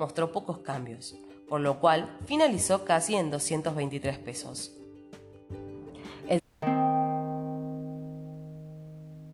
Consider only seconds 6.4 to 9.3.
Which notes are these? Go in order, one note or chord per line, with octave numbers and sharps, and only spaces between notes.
D#3 C4